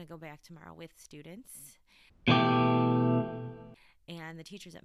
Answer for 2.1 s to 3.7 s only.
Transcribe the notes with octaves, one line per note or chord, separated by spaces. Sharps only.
B2 E3 A3 G4